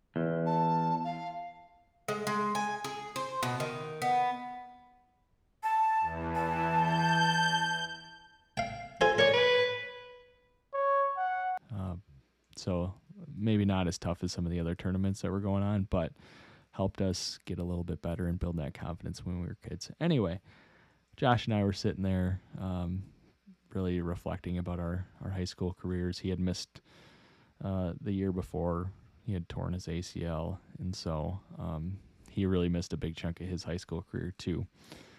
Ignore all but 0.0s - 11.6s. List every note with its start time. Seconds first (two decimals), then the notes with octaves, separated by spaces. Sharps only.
0.16 E2
0.45 A5
1.04 F5
2.08 G#3
2.27 G#3
2.55 G#5
2.84 G#4
3.16 C5
3.43 B2
3.60 D#3
4.02 B3
5.63 A5
6.01 E2
6.35 E3 A5
6.76 G6
8.57 F5 G5
9.01 F4 A4 C5 G#5
9.18 A#4 C#5 D5
9.33 B4
10.74 C#5
11.17 F#5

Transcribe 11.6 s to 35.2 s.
Uh, so maybe not as tough as some of the other tournaments that were going on, but helped us get a little bit better and build that confidence when we were kids. Anyway, Josh and I were sitting there, um, really reflecting about our, our high school careers. He had missed uh, the year before, he had torn his ACL, and so um, he really missed a big chunk of his high school career too.